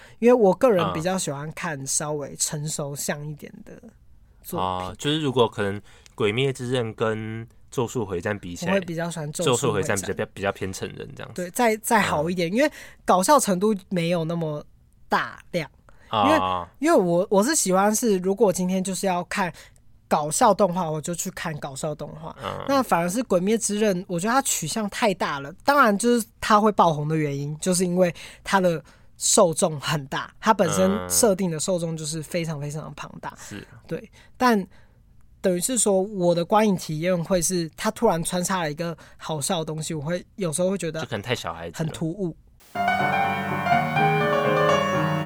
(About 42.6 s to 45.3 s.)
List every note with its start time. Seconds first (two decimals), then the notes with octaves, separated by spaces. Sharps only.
42.75 G2 F5
42.88 F#5
42.99 D3 F#3 F#5
43.12 G5
43.24 G2
43.48 D3 F#3
43.66 F5
43.72 D#2 F#5
43.96 D#3 G#3 G5
44.20 D#2 D5
44.33 C#5
44.45 D#3 G#3 C5
44.57 D5
44.69 G2 C#5
44.93 D#3 F#3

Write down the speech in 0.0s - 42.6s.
因为我个人比较喜欢看稍微成熟像一点的作品，就是如果可能，《鬼灭之刃》跟咒术回战比起来，我会比较喜欢咒术回战，比较比较偏成人这样子。对，再再好一点，嗯，因为搞笑程度没有那么大量。因为因为我我是喜欢是，如果今天就是要看搞笑动画，我就去看搞笑动画。嗯，那反而是《鬼灭之刃》，我觉得它取向太大了。当然，就是它会爆红的原因，就是因为它的受众很大，它本身设定的受众就是非常非常的庞大。是，对，但。等于是说，我的观影体验会是，它突然穿插了一个好笑的东西，我会有时候会觉得，就可能太小孩子，很突兀。